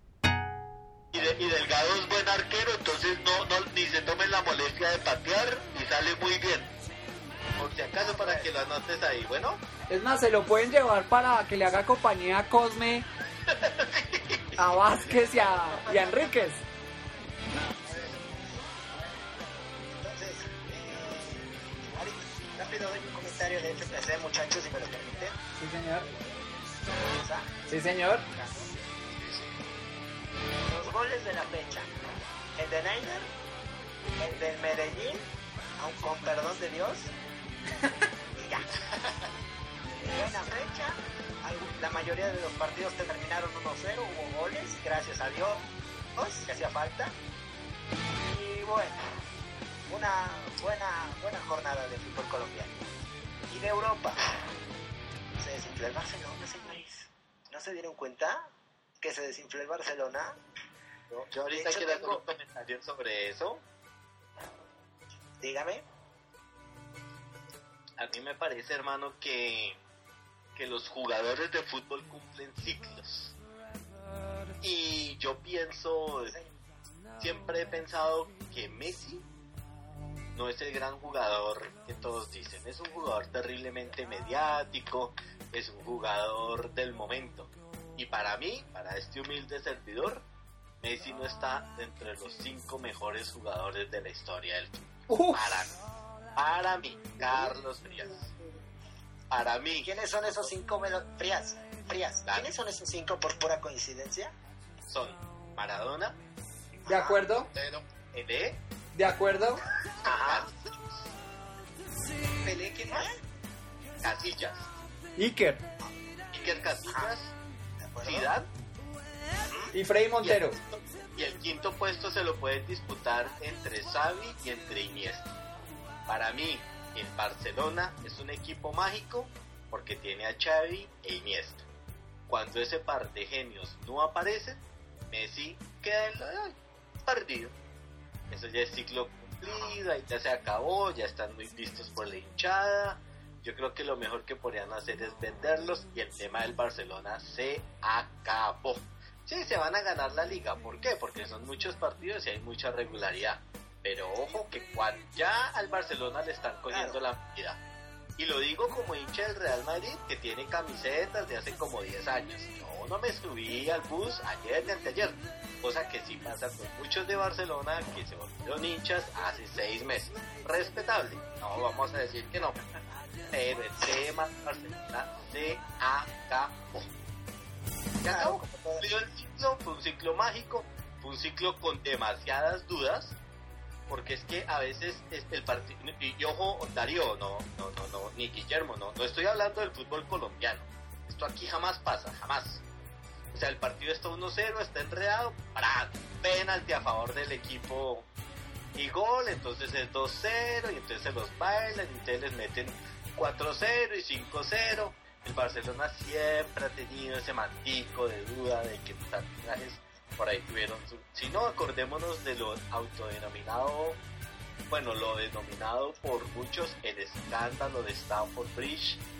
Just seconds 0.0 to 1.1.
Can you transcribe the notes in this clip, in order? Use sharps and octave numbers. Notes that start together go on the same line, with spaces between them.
F#2 B2 G#4 F#5 A#5